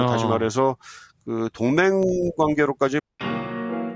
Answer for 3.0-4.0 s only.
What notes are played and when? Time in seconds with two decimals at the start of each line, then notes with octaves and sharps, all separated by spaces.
3.21 C2 A#2 D#3 F#3 A#3
3.69 E3 F5